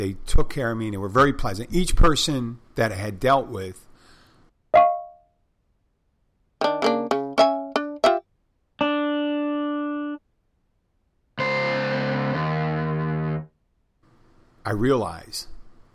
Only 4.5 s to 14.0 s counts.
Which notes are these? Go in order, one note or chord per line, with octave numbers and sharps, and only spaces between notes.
D#5 F5 C#6
D#3 D4
C#3 A#3 D4
C#3
C#4 E5 G#5
D4
F4 G4 E5
D4
C#2 C5
D#2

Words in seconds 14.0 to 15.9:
I realized